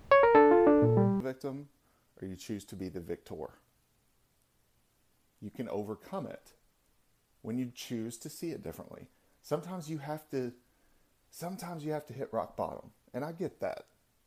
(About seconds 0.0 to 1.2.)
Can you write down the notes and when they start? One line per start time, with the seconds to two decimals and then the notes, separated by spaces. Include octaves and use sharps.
0.11 C#5
0.23 A#4
0.35 D4 A4
0.51 F4
0.67 D4
0.82 A#2
0.97 G3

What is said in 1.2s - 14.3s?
victim or you choose to be the victor. You can overcome it when you choose to see it differently. Sometimes you have to sometimes you have to hit rock bottom, and I get that.